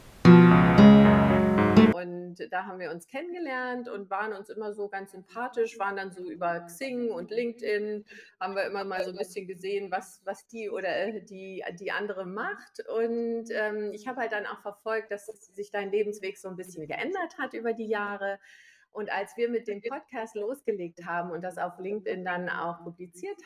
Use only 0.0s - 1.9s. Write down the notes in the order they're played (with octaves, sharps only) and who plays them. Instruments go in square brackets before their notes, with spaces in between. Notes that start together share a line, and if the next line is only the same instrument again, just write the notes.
[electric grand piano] B2 [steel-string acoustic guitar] F3
[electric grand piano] C#2
[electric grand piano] C#3 [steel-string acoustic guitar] G#3
[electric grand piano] F#2
F#3
G#2
[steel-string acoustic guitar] A3